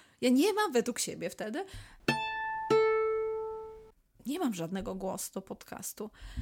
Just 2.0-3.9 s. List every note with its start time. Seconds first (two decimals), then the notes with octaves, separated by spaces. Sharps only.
2.08 A5
2.70 A4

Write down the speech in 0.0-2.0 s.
ja nie mam według siebie wtedy,